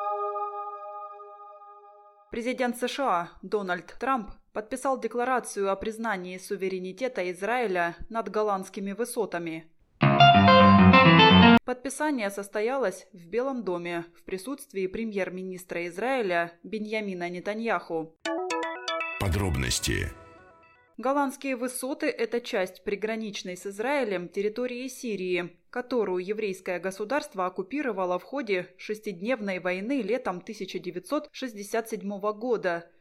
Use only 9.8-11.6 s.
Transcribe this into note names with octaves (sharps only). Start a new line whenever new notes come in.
C#2
F5
G2
C5
G2
F#2
C4
E3
A4
F#2
A#3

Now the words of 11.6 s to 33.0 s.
Подписание состоялось в Белом доме в присутствии премьер-министра Израиля Беньямина Нетаньяху. Подробности Голландские высоты– это часть приграничной с Израилем территории Сирии, которую еврейское государство оккупировало в ходе шестидневной войны летом 1967 года.